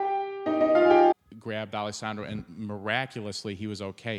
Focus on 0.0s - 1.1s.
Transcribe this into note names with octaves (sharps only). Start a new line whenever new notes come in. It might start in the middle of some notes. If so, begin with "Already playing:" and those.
Already playing: G4 G5
D#4 D#5
D#4 D#5
F4 F5
G#5
G4 G5